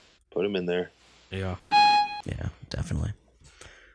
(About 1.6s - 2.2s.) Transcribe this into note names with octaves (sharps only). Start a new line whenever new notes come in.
G#5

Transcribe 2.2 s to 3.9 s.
Yeah, definitely.